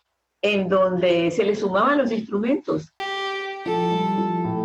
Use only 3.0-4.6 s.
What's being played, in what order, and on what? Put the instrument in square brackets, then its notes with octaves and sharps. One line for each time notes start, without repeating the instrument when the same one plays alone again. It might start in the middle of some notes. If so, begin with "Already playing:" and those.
Already playing: [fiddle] G4
[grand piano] F3 [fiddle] A4
[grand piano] G3
F3
A2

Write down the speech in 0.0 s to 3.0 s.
en donde se le sumaban los instrumentos